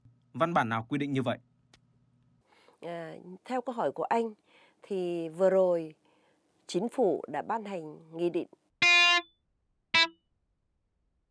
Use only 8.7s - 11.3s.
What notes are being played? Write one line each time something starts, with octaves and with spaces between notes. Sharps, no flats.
F4
E4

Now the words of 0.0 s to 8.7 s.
Văn bản nào quy định như vậy? À, theo câu hỏi của anh thì vừa rồi chính phủ đã ban hành nghị định